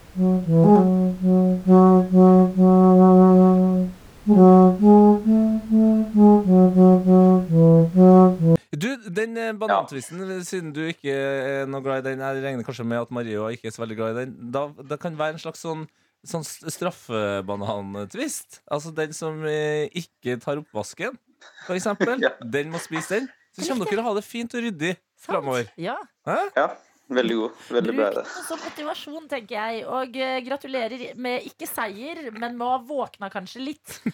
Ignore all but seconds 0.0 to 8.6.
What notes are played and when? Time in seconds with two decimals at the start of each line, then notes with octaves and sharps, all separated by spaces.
0.16 F#3
0.45 E3
0.64 G#3
0.76 F#3
1.20 F#3
1.65 F#3
2.10 F#3
2.55 F#3
4.26 G#3
4.35 F#3
4.79 G#3
5.24 A3
5.69 A3
6.13 G#3
6.44 F#3
6.73 F#3
7.04 F#3
7.48 E3
7.93 F#3
8.38 E3